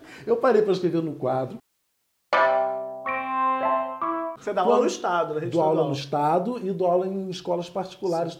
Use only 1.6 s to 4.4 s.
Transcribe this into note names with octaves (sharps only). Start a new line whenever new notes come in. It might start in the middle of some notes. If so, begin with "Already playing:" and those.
C3 G3 D5 D6
C4 C5 C#6 A#6 D7
C#5 E5 A5
E4 C#6 D6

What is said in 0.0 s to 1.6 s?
eu parei para escrever no quadro.